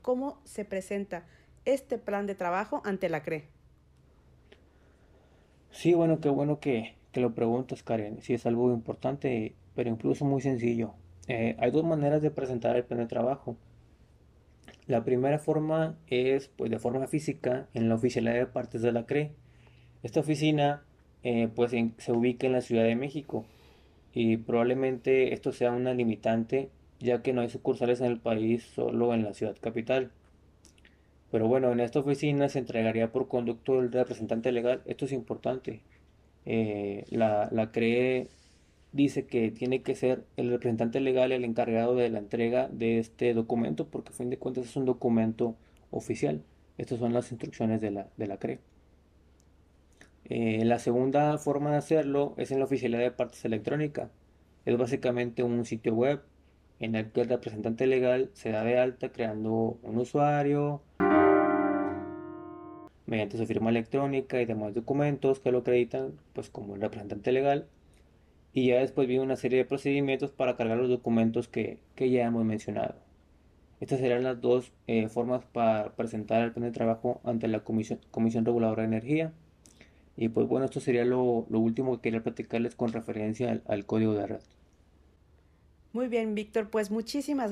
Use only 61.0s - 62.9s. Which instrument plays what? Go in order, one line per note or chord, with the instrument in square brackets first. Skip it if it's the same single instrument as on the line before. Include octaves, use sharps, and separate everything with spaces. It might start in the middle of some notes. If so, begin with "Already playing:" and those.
Already playing: [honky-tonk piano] G3 D4 G4 [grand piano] F4
[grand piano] D#4
F4